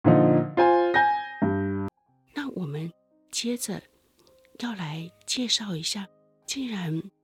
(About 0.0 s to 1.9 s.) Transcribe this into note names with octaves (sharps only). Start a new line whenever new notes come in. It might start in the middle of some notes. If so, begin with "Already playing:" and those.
A#2 D3 F3 D#4
F4 C5 G#5
G#5 G6 A#6
G2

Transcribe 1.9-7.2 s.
那我们接着要来介绍一下，既然